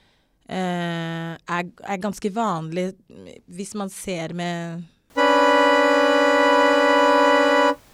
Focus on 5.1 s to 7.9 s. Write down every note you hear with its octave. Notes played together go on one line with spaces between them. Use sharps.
C#4 D4 B4 B5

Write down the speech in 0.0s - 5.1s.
eh, er, er ganske vanlig hvis man ser med